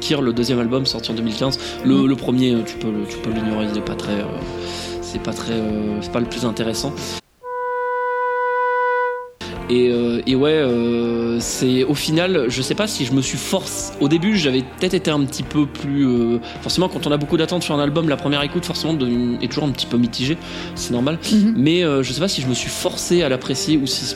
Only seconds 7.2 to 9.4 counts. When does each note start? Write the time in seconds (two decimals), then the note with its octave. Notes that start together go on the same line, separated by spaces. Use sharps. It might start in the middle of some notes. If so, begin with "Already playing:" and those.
7.44 B4